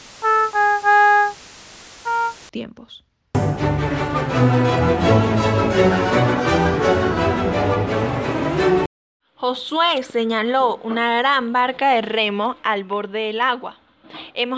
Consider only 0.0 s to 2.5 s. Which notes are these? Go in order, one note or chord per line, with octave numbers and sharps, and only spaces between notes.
A4
G#4
G#4
A#4